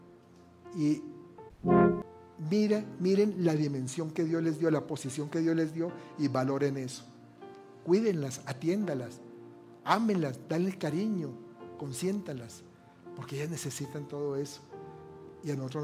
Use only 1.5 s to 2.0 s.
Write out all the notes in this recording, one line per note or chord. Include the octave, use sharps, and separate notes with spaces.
F2 C3 G#3 F4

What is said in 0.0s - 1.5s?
Y